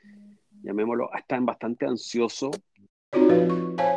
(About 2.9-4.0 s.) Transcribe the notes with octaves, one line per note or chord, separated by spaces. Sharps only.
C4 D#4 F4 F#4 C#5 D5
F3 B4 F5
C#6
C5 C#5 F5 G#5 A5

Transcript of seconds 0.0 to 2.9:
llamémoslo, están bastante ansiosos